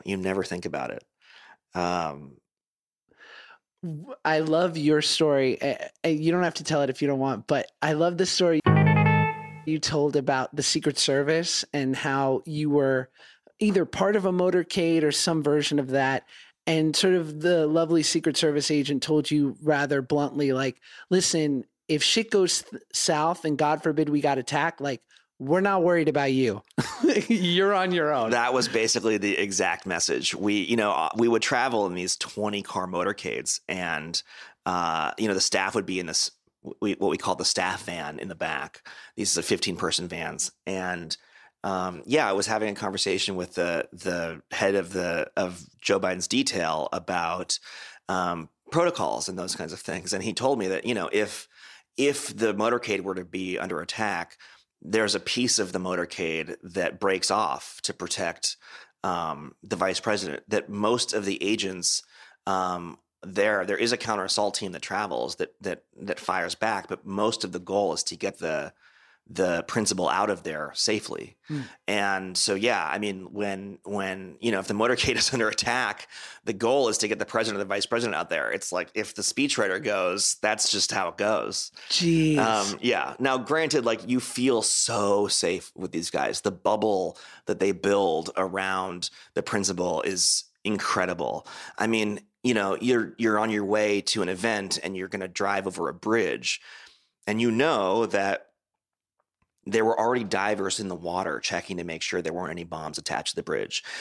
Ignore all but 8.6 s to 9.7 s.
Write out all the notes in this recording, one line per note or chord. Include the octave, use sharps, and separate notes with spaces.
G#2 D#3 F#4
G4
A4
G#4
A4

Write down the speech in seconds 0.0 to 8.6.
You never think about it. Um, I love your story. You don't have to tell it if you don't want, but I love the story